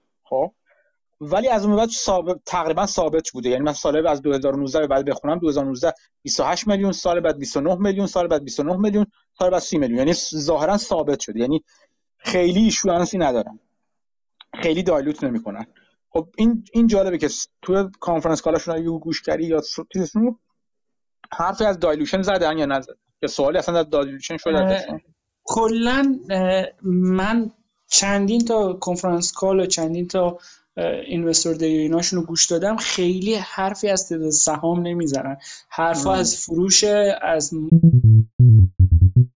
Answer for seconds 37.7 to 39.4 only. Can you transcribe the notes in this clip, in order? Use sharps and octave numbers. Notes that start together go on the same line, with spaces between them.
E3
E3
B2
A2
B2
A2
F#2
F#2
E2
F#2
B2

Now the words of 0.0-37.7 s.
خب؟ ولی از اون بعد ثابت تقریبا ثابت بوده. یعنی من سال از 2019 به بعد بخونم 2019 28 میلیون سال بعد 29 میلیون سال بعد 29 میلیون سال بعد 30 میلیون. یعنی ظاهرا ثابت شده. یعنی خیلی ایشوانسی ندارن. خیلی دایلوت نمی‌کنن. خب این این جالبه که تو کانفرنس کالاشون اگه گوش کردی یا چیزشون حرفی از دایلوشن زدن یا نزدن؟ که سوالی اصلا از دایلوشن شده کلا من چندین تا کنفرانس کال و چندین تا اینوستور دی ایناشون رو گوش دادم خیلی حرفی از تعداد سهام نمی‌زنن. حرف از فروش از